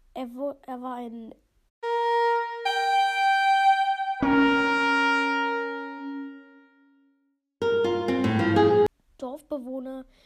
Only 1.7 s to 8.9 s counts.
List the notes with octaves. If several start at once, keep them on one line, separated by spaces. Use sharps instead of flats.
A#4
G5
C#4 A#4
A#4
F4
C4
A2
F3
G#4